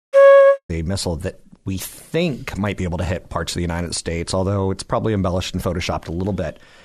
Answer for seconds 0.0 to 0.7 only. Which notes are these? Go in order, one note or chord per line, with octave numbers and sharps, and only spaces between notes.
C#5